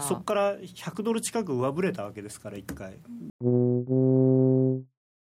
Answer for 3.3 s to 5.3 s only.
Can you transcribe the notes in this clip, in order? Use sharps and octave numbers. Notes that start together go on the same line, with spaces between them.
B2
C3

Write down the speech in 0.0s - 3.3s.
こから100ドル近く上振れたわけですから1回。